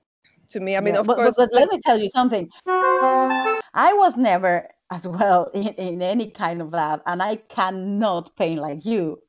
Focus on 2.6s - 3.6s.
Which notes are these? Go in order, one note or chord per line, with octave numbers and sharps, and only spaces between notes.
F#4
C5
C4
A5
A4